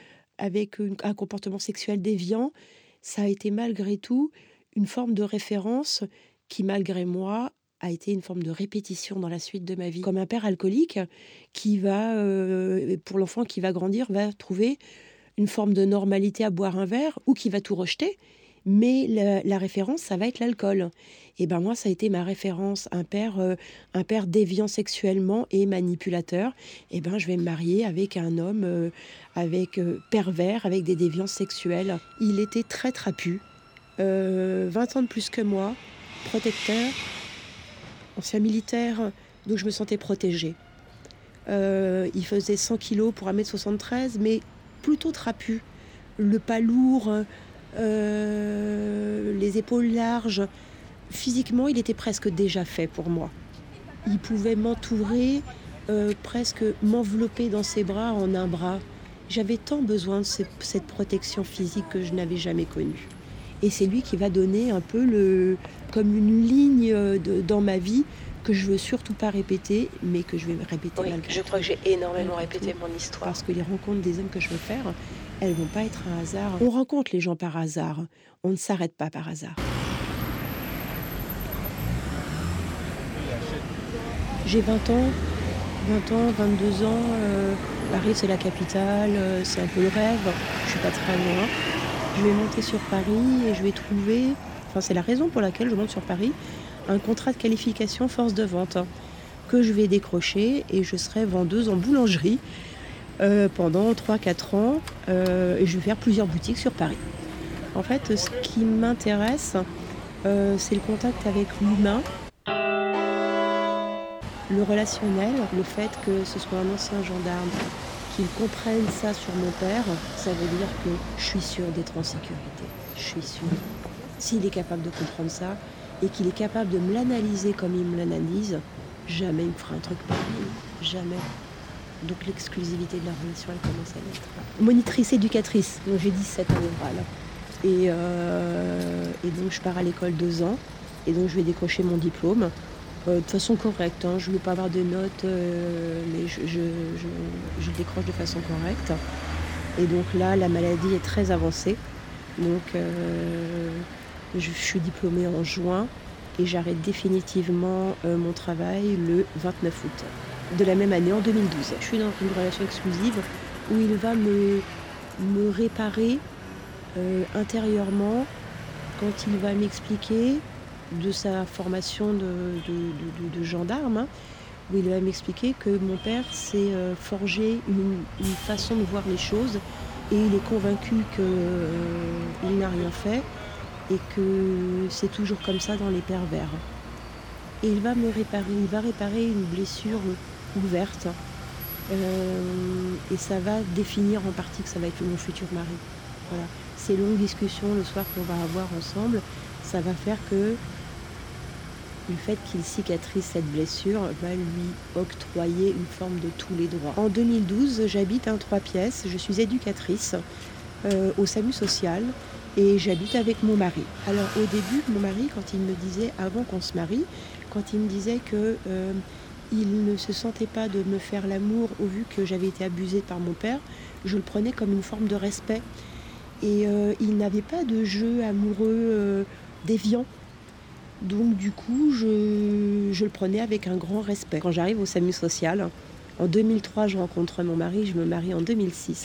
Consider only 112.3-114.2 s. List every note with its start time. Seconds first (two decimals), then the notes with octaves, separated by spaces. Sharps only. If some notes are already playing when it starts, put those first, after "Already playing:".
112.47 G#3 G4 E5
112.92 E4 C#5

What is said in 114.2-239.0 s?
le relationnel, le fait que ce soit un ancien gendarme, qu'il comprenne ça sur mon père, ça veut dire que je suis sûre d'être en sécurité. Je suis sûre. S'il est capable de comprendre ça, et qu'il est capable de me l'analyser comme il me l'analyse, jamais il me fera un truc pareil. Jamais. Donc l'exclusivité de la relation, elle commence à naître. Monitrice éducatrice, donc j'ai 17 ans oral. Et, euh, et donc je pars à l'école deux ans, et donc je vais décrocher mon diplôme. Euh, de façon correcte, hein. je ne veux pas avoir de notes, euh, mais je, décroche de façon correcte. Et donc là, la maladie est très avancée. Donc je, suis diplômée en juin et j'arrête définitivement mon travail le 29 août de la même année, en 2012. Je suis dans une relation exclusive où il va me, réparer euh, intérieurement quand il va m'expliquer de sa formation de, gendarme, hein, où il va m'expliquer que mon père s'est euh, forgé une, façon de voir les choses et il est convaincu qu'il euh, n'a rien fait et que c'est toujours comme ça dans les pervers. Et il va me réparer, il va réparer une blessure ouverte. Euh, et ça va définir en partie que ça va être mon futur mari. Voilà. Ces longues discussions le soir qu'on va avoir ensemble, ça va faire que le fait qu'il cicatrise cette blessure va lui octroyer une forme de tous les droits. En 2012, j'habite un trois pièces, je suis éducatrice euh, au SAMU social et j'habite avec mon mari. Alors au début, mon mari, quand il me disait, avant qu'on se marie, quand il me disait que euh, il ne se sentait pas de me faire l'amour au vu que j'avais été abusée par mon père. Je le prenais comme une forme de respect. Et euh, il n'avait pas de jeu amoureux euh, déviant. Donc du coup, je, le prenais avec un grand respect. Quand j'arrive au SAMU social, en 2003, je rencontre mon mari, je me marie en 2006.